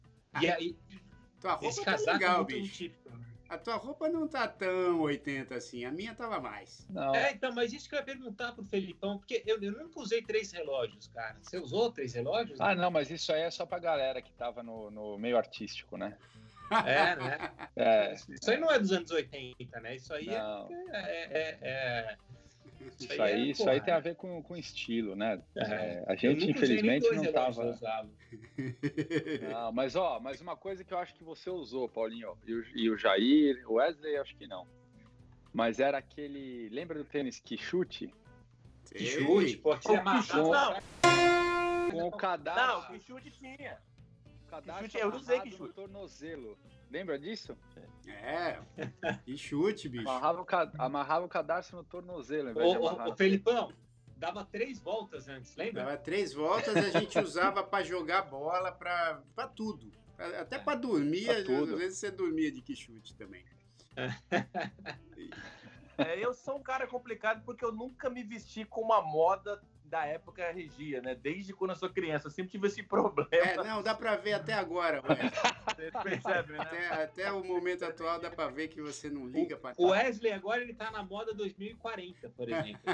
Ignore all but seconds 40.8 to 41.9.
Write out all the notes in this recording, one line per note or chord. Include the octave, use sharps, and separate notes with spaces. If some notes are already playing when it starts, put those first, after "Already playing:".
F4